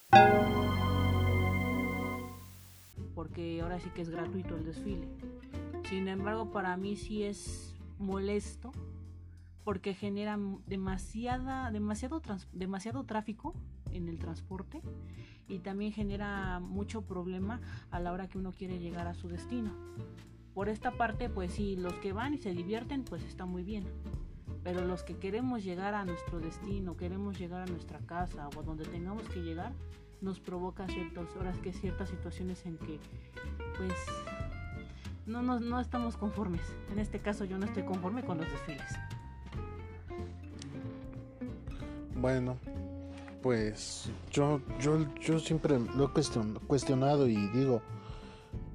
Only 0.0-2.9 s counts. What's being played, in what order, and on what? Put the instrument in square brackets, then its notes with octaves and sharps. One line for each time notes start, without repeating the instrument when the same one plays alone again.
[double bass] F#1 [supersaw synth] F#2 B3 C6 [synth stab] A#2 G#3 [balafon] G5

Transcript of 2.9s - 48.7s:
porque ahora sí que es gratuito el desfile. Sin embargo, para mí sí es molesto porque genera demasiada, demasiado, demasiado tráfico en el transporte y también genera mucho problema a la hora que uno quiere llegar a su destino. Por esta parte, pues sí, los que van y se divierten, pues está muy bien. Pero los que queremos llegar a nuestro destino, queremos llegar a nuestra casa o a donde tengamos que llegar, nos provoca ciertas horas que ciertas situaciones en que, pues, no, no, no estamos conformes. En este caso yo no estoy conforme con los desfiles. Bueno, pues yo, yo, yo siempre lo he cuestionado y digo,